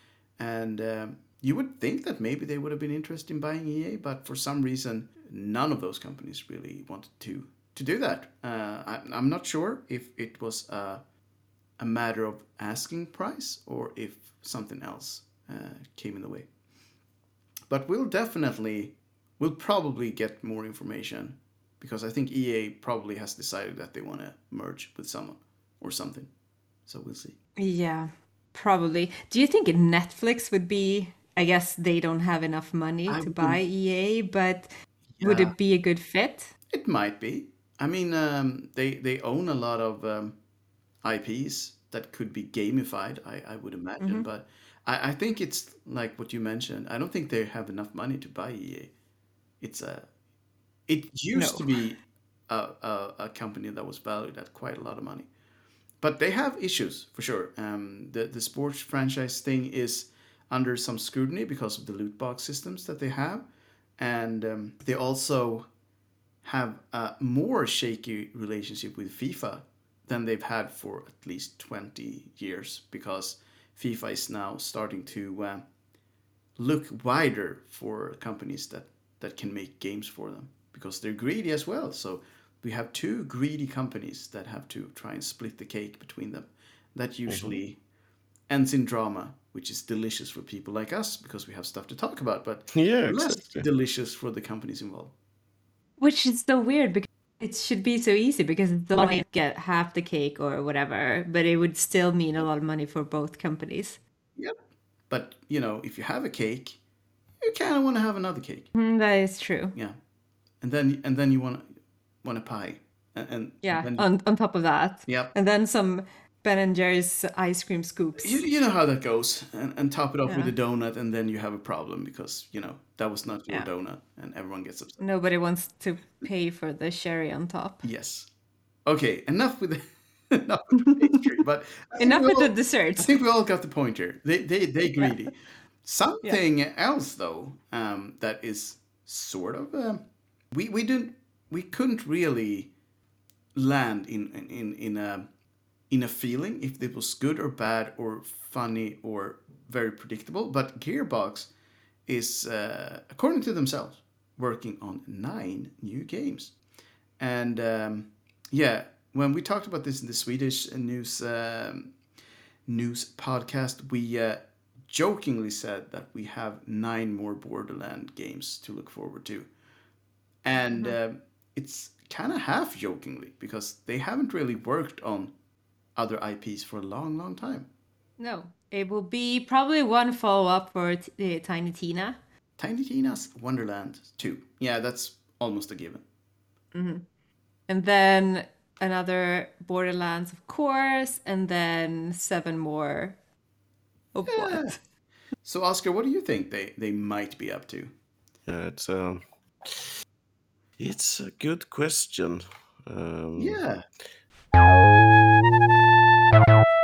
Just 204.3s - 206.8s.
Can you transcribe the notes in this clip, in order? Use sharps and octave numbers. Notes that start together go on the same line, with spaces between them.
F2 G#5
F#2
G#2
A2
A#2 A#5
A5
G#5
A5
A2 E5
F5
A2 E5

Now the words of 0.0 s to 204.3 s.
And um, you would think that maybe they would have been interested in buying EA, but for some reason, none of those companies really wanted to to do that. Uh, I, I'm not sure if it was a, a matter of asking price or if something else uh, came in the way. but we'll definitely, we'll probably get more information because I think EA probably has decided that they want to merge with someone or something. So we'll see. Yeah, probably. Do you think Netflix would be? I guess they don't have enough money I to buy EA, but would it be a good fit? It might be. I mean, um, they they own a lot of um, IPs that could be gamified. I, I would imagine, but I, I think it's like what you mentioned. I don't think they have enough money to buy EA. It's a. It used No. to be a, a, a company that was valued at quite a lot of money, but they have issues for sure. Um, the the sports franchise thing is under some scrutiny because of the loot box systems that they have, and um, they also have a more shaky relationship with FIFA than they've had for at least 20 years because FIFA is now starting to uh, look wider for companies that, that can make games for them because they're greedy as well. So we have two greedy companies that have to try and split the cake between them. That usually ends in drama, which is delicious for people like us because we have stuff to talk about, but Yeah, less exactly. delicious for the companies involved. Which is so weird because it should be so easy because the money get half the cake or whatever, but it would still mean a lot of money for both companies. Yep. But you know, if you have a cake, you kind of want to have another cake. Mm, that is true. Yeah. And then and then you want want a pie. And, and Yeah, then- on, on top of that. Yep. And then some Ben and Jerry's ice cream scoops. you, you know how that goes, and, and top it off with a donut, and then you have a problem because you know that was not your Yeah. donut, and everyone gets upset. Nobody wants to pay for the sherry on top. Yes. Okay. Enough with the enough with the pastry, but Enough with all- the desserts. I think we all got the point here. They they they greedy. Something else though um, that is sort of um, we we didn't we couldn't really land in in in a in a feeling if it was good or bad or funny or very predictable. But Gearbox is uh, according to themselves working on nine new games, and um, yeah, when we talked about this in the Swedish news. Um, news podcast, we uh, jokingly said that we have nine more Borderland games to look forward to. And uh, it's kind of half jokingly because they haven't really worked on other IPs for a long, long time. No, it will be probably one follow up for t- uh, Tiny Tina. Tiny Tina's Wonderland 2. Yeah, that's almost a given. And then another Borderlands, of course, and then seven more. Of what? So, Oscar, what do you think they, they might be up to? Yeah, it's um, it's a good question. Um, Yeah.